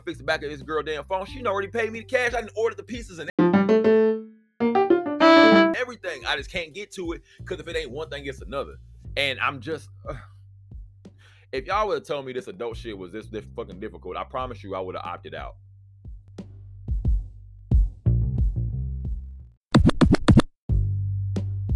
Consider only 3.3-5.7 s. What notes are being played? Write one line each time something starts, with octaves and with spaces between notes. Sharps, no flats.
F3
G3
A3
A3
A#3
G4
F4
D4
D4 E4
D4
A3
G3